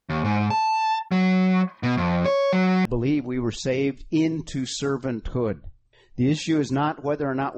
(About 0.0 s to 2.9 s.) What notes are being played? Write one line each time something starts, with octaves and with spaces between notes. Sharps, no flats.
D#2
G#2
A5
F#3
B2
F2
C#5
F#3